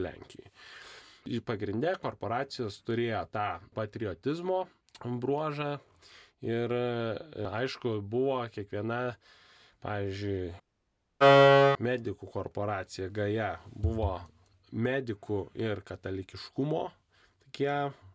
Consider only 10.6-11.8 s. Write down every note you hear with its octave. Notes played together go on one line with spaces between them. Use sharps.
C#3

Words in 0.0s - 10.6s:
Lenkijoje. Į pagrindę korporacijos turėjo tą patriotizmo bruožą ir aišku, buvo kiekviena pavyzdžiui,